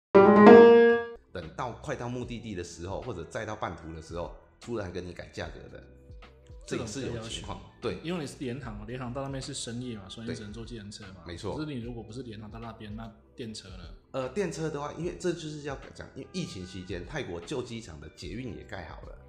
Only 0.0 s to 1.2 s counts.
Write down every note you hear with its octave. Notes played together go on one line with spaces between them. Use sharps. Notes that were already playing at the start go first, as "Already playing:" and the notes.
G3
G#3
G#3
A#3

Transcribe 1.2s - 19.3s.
等到快到目的地的时候，或者再到半途的时候，突然跟你改价格的，这也是有情况。对，因为你是联航嘛，联航到那边是深夜嘛，所以你只能坐计程车嘛。没错。可是你如果不是联航到那边，那电车呢？呃，电车的话，因为这就是要讲，因为疫情期间，泰国旧机场的捷运也盖好了。